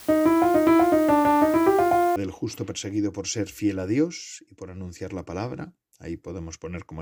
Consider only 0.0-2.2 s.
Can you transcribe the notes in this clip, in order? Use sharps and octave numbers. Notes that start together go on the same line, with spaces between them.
D#4
E4
F4
D#4
E4
F4
D#4
D4
D4
D#4
E4
G4
F4
F4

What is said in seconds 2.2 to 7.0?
del justo perseguido por ser fiel a Dios y por anunciar la palabra. Ahí podemos poner como